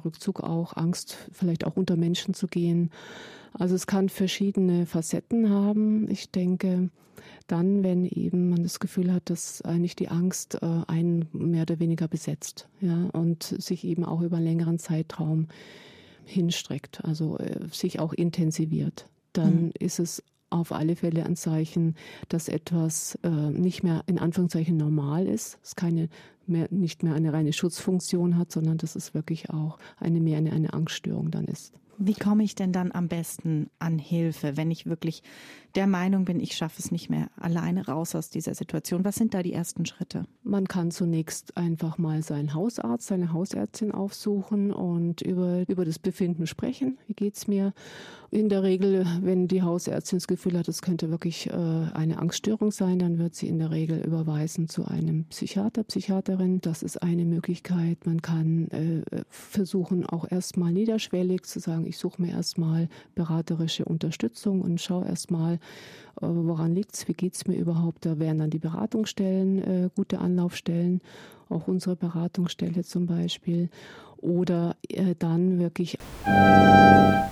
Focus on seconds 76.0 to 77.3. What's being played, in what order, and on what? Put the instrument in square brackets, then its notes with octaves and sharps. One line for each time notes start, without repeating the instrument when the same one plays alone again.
[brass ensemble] F#1 G2 E5 G5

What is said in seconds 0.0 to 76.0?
Rückzug auch, Angst vielleicht auch unter Menschen zu gehen. Also es kann verschiedene Facetten haben. Ich denke, dann, wenn eben man das Gefühl hat, dass eigentlich die Angst äh, einen mehr oder weniger besetzt, ja, und sich eben auch über einen längeren Zeitraum hinstreckt, also äh, sich auch intensiviert, dann mhm. ist es auf alle Fälle ein Zeichen, dass etwas äh, nicht mehr in Anführungszeichen normal ist, es keine mehr, nicht mehr eine reine Schutzfunktion hat, sondern dass es wirklich auch eine mehr eine, eine Angststörung dann ist. Wie komme ich denn dann am besten an Hilfe, wenn ich wirklich der Meinung bin, ich schaffe es nicht mehr alleine raus aus dieser Situation? Was sind da die ersten Schritte? Man kann zunächst einfach mal seinen Hausarzt, seine Hausärztin aufsuchen und über, über das Befinden sprechen. Wie geht's mir? In der Regel, wenn die Hausärztin das Gefühl hat, es könnte wirklich äh, eine Angststörung sein, dann wird sie in der Regel überweisen zu einem Psychiater, Psychiaterin. Das ist eine Möglichkeit. Man kann äh, versuchen, auch erstmal niederschwellig zu sagen, ich suche mir erstmal beraterische Unterstützung und schaue erstmal, woran liegt's, wie geht's mir überhaupt. Da wären dann die Beratungsstellen äh, gute Anlaufstellen, auch unsere Beratungsstelle zum Beispiel. Oder äh, dann wirklich